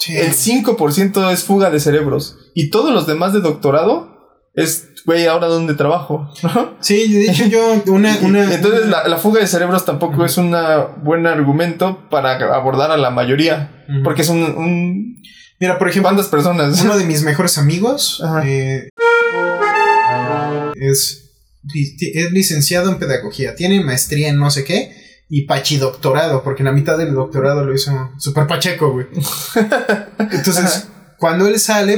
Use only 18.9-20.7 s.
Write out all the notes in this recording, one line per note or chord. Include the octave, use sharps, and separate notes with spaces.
A#4
F3
G#4
A5
B2
D3